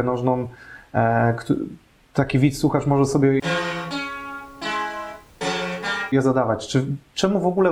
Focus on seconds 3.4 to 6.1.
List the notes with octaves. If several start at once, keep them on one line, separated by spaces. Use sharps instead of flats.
C#3 E3 F3
C#4
G#3 E4
C#3 F3 A4
G3 A#3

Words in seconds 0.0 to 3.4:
nożną, e, taki widz, słuchacz może sobie